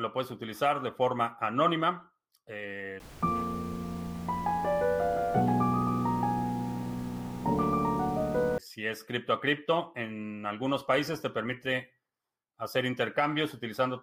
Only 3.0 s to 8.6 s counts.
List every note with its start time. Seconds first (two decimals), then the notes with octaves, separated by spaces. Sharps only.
3.23 F2 F3 A#3 D6
4.28 B5
4.46 G#5
4.64 D5
4.81 B4
5.00 F5
5.17 F5
5.34 B1 B2 G#3 B3 F#5
5.48 G#5
5.60 D6
5.73 D#6
5.87 D6
6.05 A#5
6.23 G#5
7.45 D2 D3 F#3 A#3 A#5
7.59 D6
7.73 D6
7.85 A#5
7.99 F#5
8.16 D#5
8.34 B4